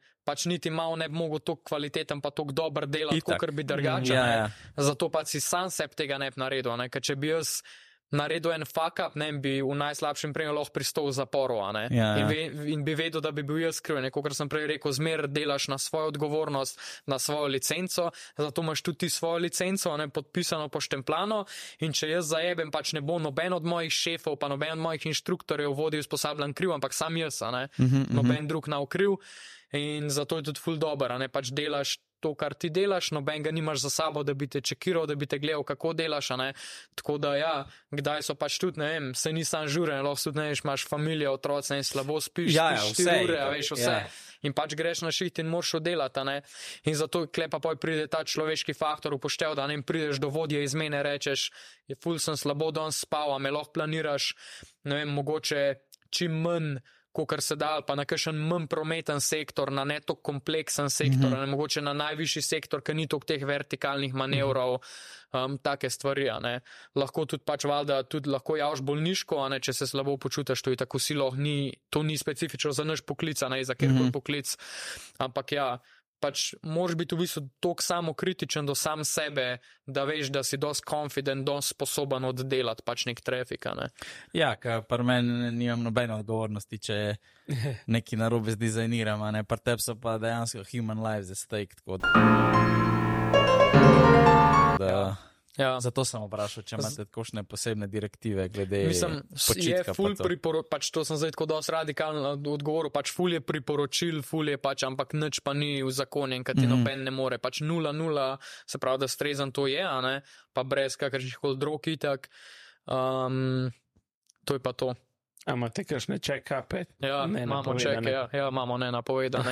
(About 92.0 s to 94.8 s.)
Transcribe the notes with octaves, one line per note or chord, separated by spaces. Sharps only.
F6
A#1 A2 A3 D#6
C6
C#5
C5
C#5
D#2 C#3 A3
C5
C5
A#4
F5
A5
C#6